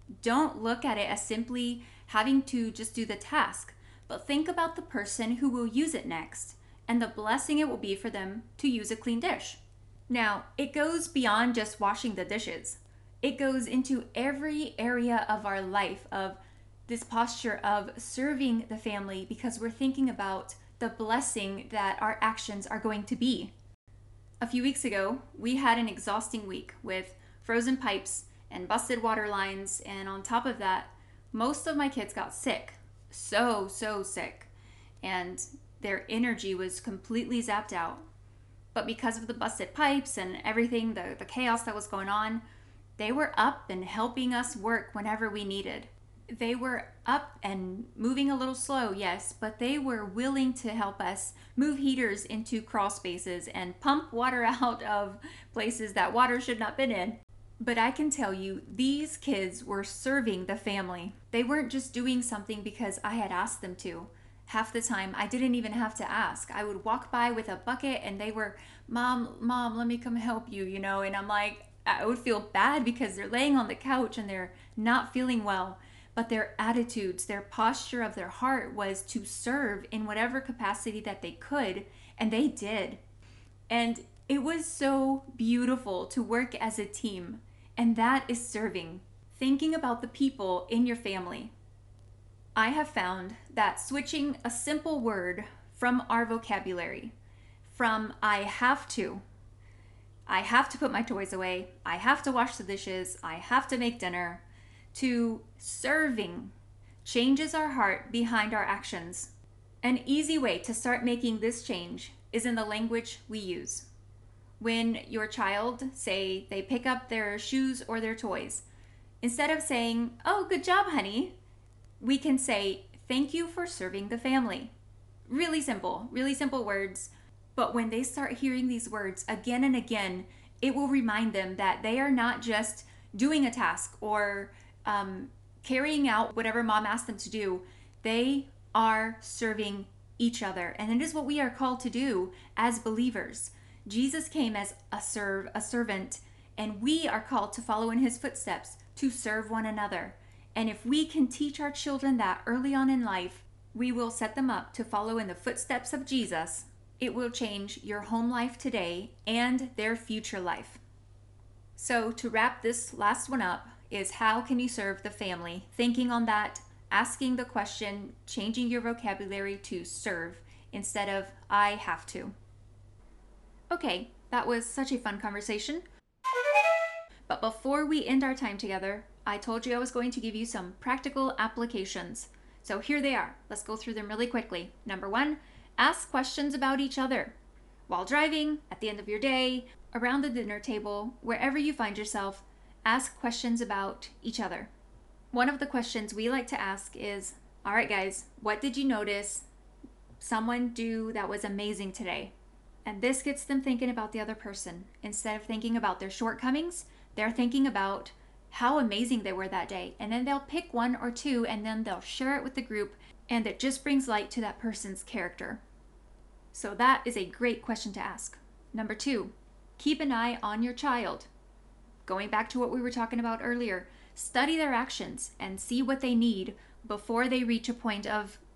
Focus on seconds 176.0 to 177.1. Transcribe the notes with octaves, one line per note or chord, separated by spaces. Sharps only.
C6
B4
D5
G#5
E5